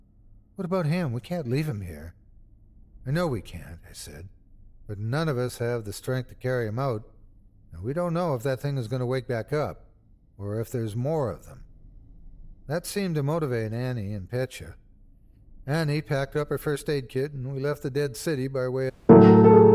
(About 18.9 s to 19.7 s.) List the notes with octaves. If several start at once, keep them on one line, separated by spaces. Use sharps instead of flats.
A2 F#3 A3 A#4
A4
A4
G#4